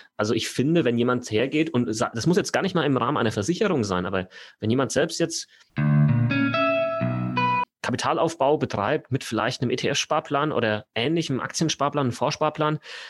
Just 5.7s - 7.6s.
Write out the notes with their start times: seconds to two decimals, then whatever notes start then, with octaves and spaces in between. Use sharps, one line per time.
5.78 D2
6.09 A#2
6.31 C#4
6.54 E5
7.01 B1
7.37 B4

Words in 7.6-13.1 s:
Kapitalaufbau betreibt mit vielleicht einem ETF-Sparplan oder ähnlichem Aktiensparplan, einem Vorsparplan,